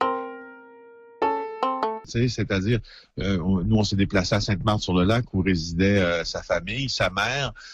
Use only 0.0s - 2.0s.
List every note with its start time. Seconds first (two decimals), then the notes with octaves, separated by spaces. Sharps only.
0.01 C4 A#4
1.22 C#4 A4
1.63 C4
1.83 A3